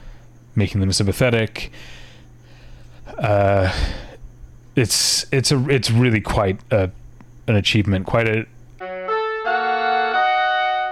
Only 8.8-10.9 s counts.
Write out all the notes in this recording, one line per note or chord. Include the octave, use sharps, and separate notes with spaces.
F#3 F#4
A4
A#3 F#4 A4 F5 F#5
F#4 D#5 F#5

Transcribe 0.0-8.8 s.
making them sympathetic. Uh, it's it's a it's really quite a an achievement, quite a